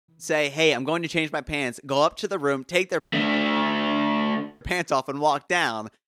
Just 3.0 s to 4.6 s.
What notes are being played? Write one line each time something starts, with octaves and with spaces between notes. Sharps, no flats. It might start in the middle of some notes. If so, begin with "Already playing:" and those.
A3 D4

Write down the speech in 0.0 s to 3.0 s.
say, "Hey, I'm going to change my pants." Go up to the room, take their